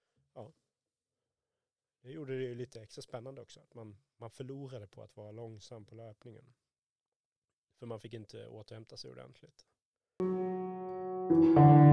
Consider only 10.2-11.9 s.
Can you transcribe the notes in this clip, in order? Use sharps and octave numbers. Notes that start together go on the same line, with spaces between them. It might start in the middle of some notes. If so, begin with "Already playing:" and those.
Already playing: F#3
E3
D3